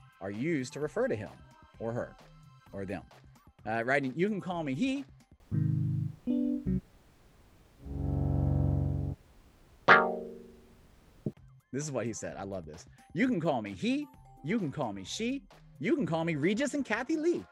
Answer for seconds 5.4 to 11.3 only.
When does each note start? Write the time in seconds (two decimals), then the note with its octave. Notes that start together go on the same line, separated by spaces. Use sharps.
5.52 G#2 C3 D#3
6.27 B3 D4
6.66 B1 C3 F#3
7.83 F#1 C#2
9.88 F#3 A#3 G4 A4 D#5 F5